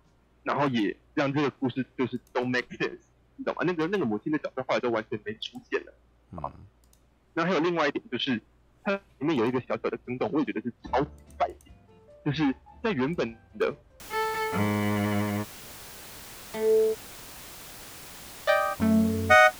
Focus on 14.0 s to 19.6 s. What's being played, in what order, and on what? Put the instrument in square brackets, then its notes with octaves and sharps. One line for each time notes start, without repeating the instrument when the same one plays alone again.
[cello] A4
G#2
[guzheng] A3
[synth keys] D5 D#5 G5
F#2 A3
[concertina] D#5 F#5